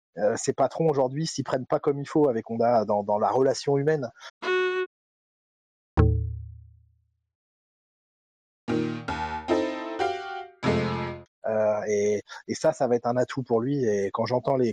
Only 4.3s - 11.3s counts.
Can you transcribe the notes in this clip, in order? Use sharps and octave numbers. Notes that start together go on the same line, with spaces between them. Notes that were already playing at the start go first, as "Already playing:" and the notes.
F#4
D#2 A2
A#2 D#3
D#2
C4 D#4 E4 A4
F#4 G4 F5
F2 C3 F3 G#3 A3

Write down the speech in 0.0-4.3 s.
Euh, ses patrons aujourd'hui s'y prennent pas comme il faut avec Honda dans dans la relation humaine